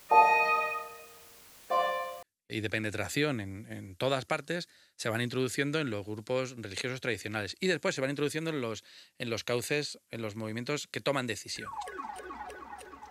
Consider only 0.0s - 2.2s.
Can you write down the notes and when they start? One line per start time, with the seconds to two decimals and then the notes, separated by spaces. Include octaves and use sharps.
0.11 A#4 D5 D#5 F5 A5
1.70 C5 D5 F5 C6